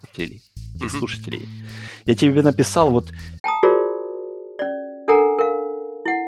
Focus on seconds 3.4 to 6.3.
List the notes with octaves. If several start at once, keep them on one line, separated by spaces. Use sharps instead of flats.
G5 A5 A#5 D#6
F4 F#4 G#4 A#4 C5 D5
C#4 D5
D4 A4 A#4 F#5 G#5 A#5
A#4 F5
E4 F#5